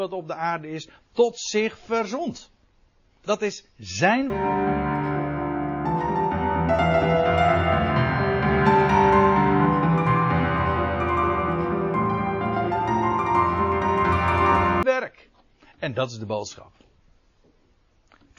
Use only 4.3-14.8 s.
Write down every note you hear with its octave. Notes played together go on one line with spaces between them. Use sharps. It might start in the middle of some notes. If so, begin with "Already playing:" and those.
Already playing: D2 G3 A#5
D3
D2
D3
F3
D3
F3
E3 A5
A#5
G3
A5
E2
E2
E5
E3 F5
E5
E3
E5
F2 F5
F5
F2 E5
D2
C3
G3
D2
G3 A5
G2 A#5
G3 C6
D3
E3
E3
D6
C3 C6
E2
G2
F3
G2 D6
C6
D6
F3
E3
G3
A2 C6
G5
G3
A2 F5
F5
F3
A5
A2 A#5
C6
F3
D6
A#5
F2 C6
G3 C6
C6
F2 A#5
C6
F2
D6
G2 D6
C6
A#5
F3 C6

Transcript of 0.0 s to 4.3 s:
wat op de aarde is, tot zich verzond. Dat is zijn